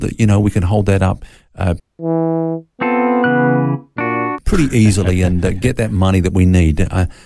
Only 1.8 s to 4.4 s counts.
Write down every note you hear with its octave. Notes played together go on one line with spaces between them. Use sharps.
E3
B3 C4 F4 A4
C#3 E3 F#6
A#2 D4 F#4